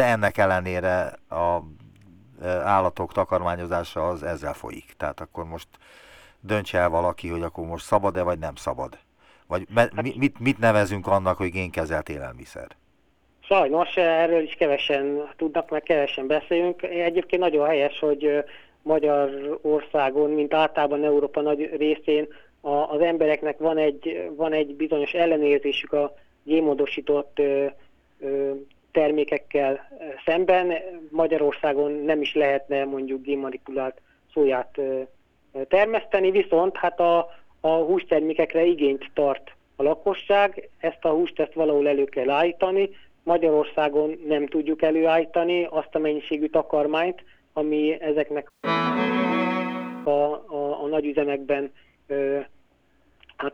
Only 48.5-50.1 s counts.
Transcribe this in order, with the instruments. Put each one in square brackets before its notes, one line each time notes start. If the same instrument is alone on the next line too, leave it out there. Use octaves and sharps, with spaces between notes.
[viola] E3 [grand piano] A3 C#4
[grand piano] B3
B3
[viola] F#3 [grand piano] A3
[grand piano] B3
A3 C#4
B3 E4